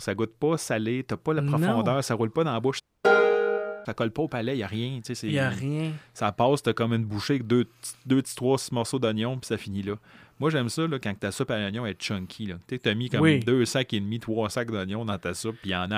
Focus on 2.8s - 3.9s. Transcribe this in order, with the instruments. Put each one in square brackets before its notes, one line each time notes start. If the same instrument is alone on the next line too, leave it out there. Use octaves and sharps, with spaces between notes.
[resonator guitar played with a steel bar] G#3 A#4 G5